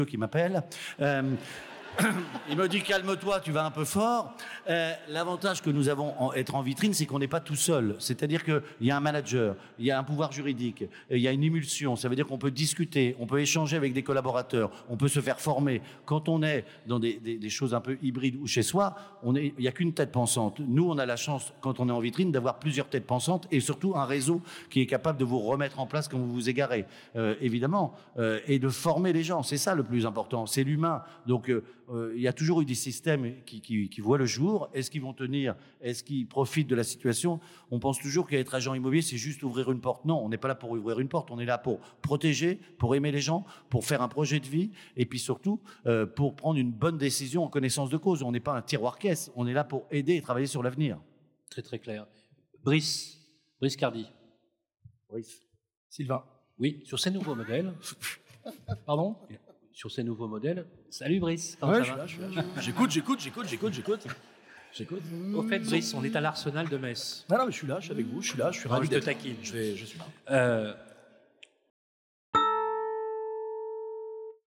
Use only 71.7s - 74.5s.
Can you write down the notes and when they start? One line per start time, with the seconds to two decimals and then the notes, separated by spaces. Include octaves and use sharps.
72.35 A4 A#5 E6